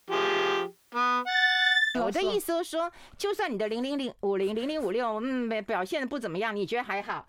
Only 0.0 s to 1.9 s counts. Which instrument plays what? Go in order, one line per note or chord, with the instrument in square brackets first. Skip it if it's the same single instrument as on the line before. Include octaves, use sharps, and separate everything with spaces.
[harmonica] F3 G4 G#4
B3
[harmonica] F#5 [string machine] A6